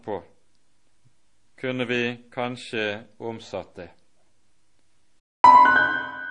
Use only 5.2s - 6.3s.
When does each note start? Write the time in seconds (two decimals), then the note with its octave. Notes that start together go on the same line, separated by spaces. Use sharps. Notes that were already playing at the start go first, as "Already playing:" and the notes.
5.44 B5
5.55 C6
5.65 F#6
5.76 G6